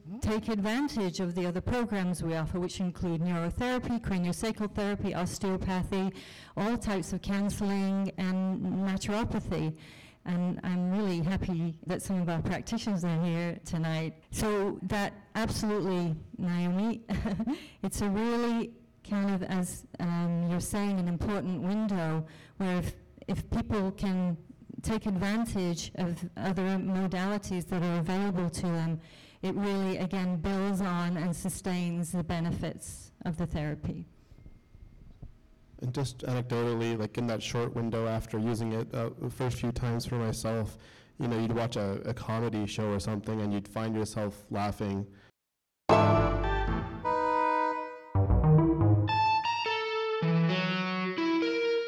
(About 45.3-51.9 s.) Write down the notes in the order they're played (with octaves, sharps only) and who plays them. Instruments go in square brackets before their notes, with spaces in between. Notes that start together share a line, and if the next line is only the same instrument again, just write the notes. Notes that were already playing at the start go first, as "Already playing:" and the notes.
[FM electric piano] G#2 [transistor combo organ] D3 E3 D4 [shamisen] F4 A4 E5
[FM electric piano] G1
[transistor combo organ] G4 A5
E2 A2
[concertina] D#4 B4
[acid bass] G2
B1
D#3
E4
G#2
[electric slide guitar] A5
A#5
A4
E3
F#3
E4
A#4